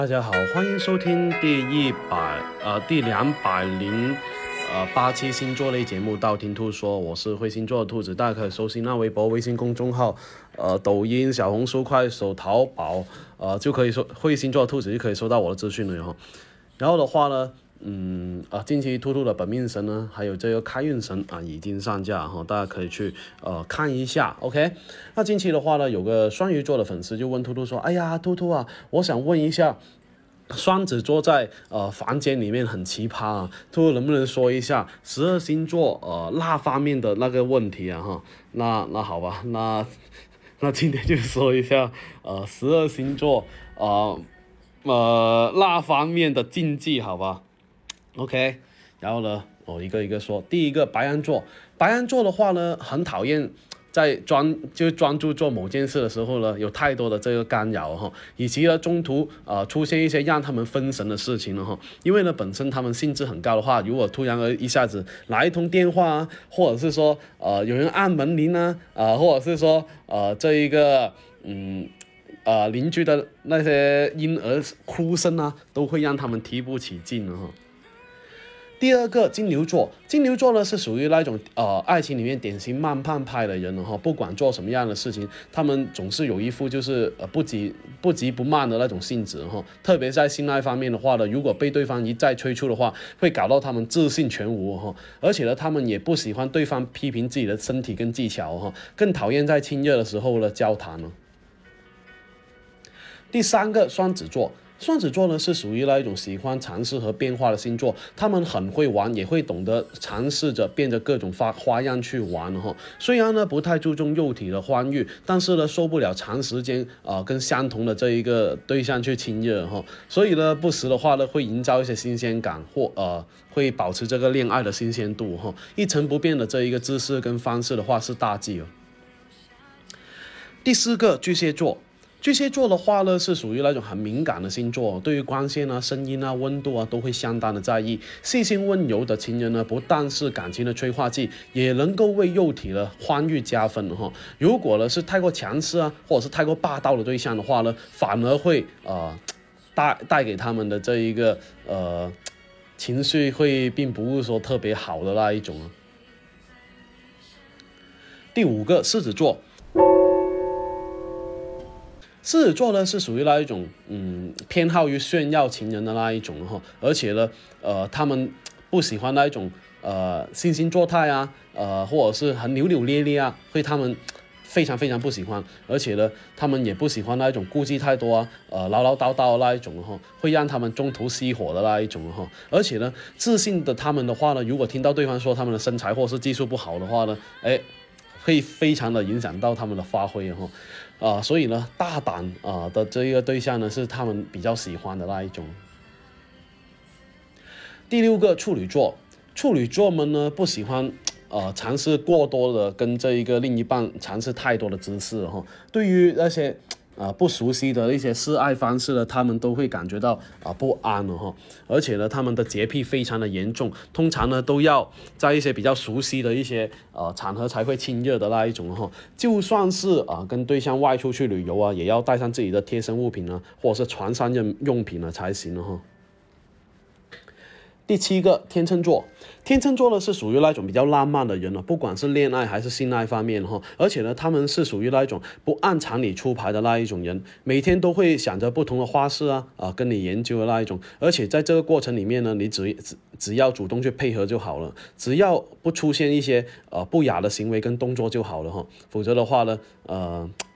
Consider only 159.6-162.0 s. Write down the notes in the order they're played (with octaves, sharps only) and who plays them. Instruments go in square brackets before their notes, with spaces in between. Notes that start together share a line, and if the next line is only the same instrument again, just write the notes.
[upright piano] E4 F#4 C5 C#5 A5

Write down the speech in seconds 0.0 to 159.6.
大家好，欢迎收听第一百呃第两百零呃八期星座类节目《道听途说》，我是会星座的兔子，大家可以搜新浪微博、微信公众号、呃抖音、小红书、快手、淘宝，呃就可以说会星座的兔子就可以收到我的资讯了哈。然后的话呢，嗯啊，近期兔兔的本命神呢，还有这个开运神啊，已经上架哈，大家可以去呃看一下。OK，那近期的话呢，有个双鱼座的粉丝就问兔兔说：“哎呀，兔兔啊，我想问一下。”双子座在呃房间里面很奇葩啊，兔兔能不能说一下十二星座呃那方面的那个问题啊哈？那那好吧，那那今天就说一下呃十二星座呃呃那方面的禁忌好吧？OK，然后呢，我一个一个说，第一个白羊座，白羊座的话呢，很讨厌。在专就专注做某件事的时候呢，有太多的这个干扰哈，以及呢中途呃出现一些让他们分神的事情了哈。因为呢本身他们兴致很高的话，如果突然而一下子来一通电话啊，或者是说呃有人按门铃呢，啊或者是说呃这一个嗯呃邻居的那些婴儿哭声啊，都会让他们提不起劲了哈。第二个金牛座，金牛座呢是属于那种呃爱情里面典型慢半拍的人哈，不管做什么样的事情，他们总是有一副就是呃不急不急不慢的那种性质哈。特别在性爱方面的话呢，如果被对方一再催促的话，会搞到他们自信全无哈。而且呢，他们也不喜欢对方批评自己的身体跟技巧哈，更讨厌在亲热的时候呢交谈了。第三个双子座。双子座呢是属于那一种喜欢尝试和变化的星座，他们很会玩，也会懂得尝试着变着各种花花样去玩哈。虽然呢不太注重肉体的欢愉，但是呢受不了长时间啊跟相同的这一个对象去亲热哈，所以呢不时的话呢会营造一些新鲜感或呃会保持这个恋爱的新鲜度哈。一成不变的这一个姿势跟方式的话是大忌哦。第四个巨蟹座。巨蟹座的话呢，是属于那种很敏感的星座，对于光线啊、声音啊、温度啊，都会相当的在意。细心温柔的情人呢，不但是感情的催化剂，也能够为肉体的欢愉加分哈。如果呢是太过强势啊，或者是太过霸道的对象的话呢，反而会呃带带给他们的这一个呃情绪会并不是说特别好的那一种啊。第五个狮子座。